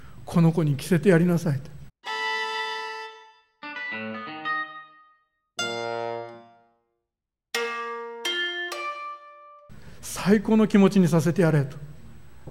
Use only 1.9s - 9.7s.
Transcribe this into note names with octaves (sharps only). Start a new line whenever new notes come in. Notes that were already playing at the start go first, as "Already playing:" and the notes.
A4 B5
D4
B4
A2
B3
D#3
D#5
A#2 F5
A#3
F4
D5